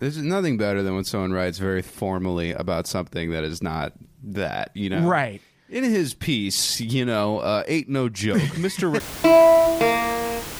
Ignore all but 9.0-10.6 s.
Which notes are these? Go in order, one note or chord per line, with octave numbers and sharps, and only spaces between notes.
E4
A#3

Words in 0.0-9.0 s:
There's nothing better than when someone writes very formally about something that is not that, you know? Right. In his piece, you know, uh, ain't no joke. Mr.